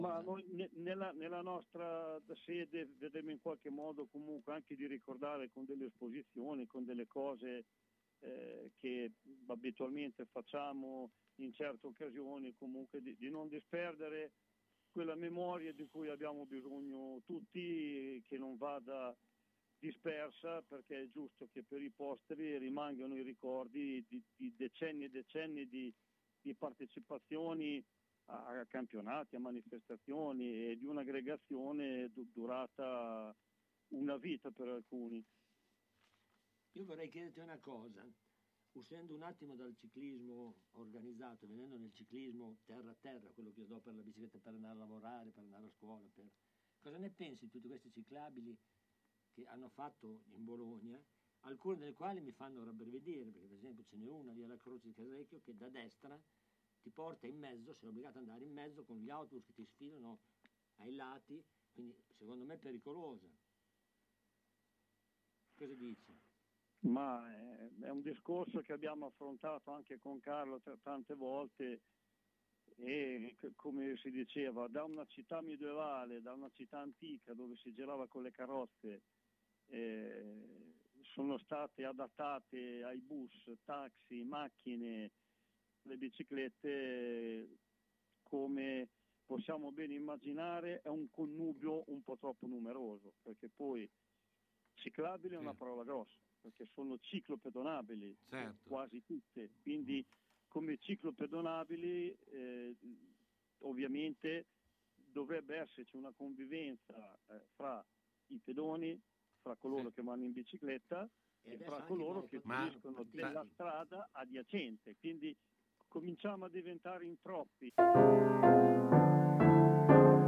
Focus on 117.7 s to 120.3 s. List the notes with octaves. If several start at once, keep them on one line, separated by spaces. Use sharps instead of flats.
F4 F5
C3 G#3 D4
B2 G#3 C4 F4 F5
D3 F3 B3 D4
D3 F3 A3 E4 E5
D3 F3 G#3 C4 D4 D5
C4 C5